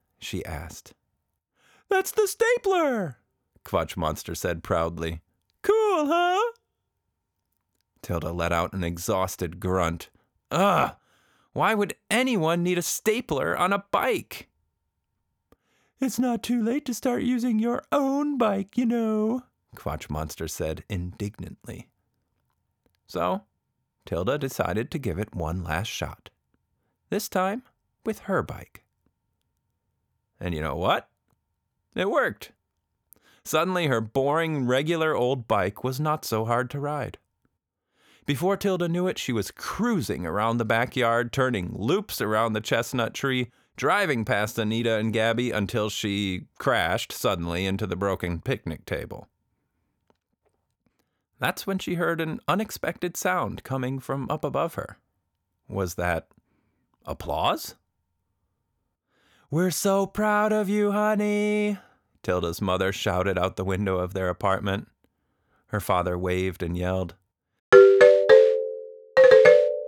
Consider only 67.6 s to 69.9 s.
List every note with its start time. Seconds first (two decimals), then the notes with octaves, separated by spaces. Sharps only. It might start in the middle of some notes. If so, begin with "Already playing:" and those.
67.72 G4 B4
68.01 B4 D5
68.29 A4 C5
69.17 C5
69.24 B4
69.31 A4 C5
69.45 B4 D5